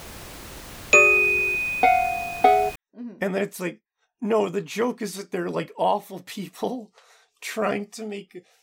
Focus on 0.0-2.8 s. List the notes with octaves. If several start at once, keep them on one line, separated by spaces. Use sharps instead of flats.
F#4 G#4 D5 D#7
F5 F#5
G#4 E5 F#5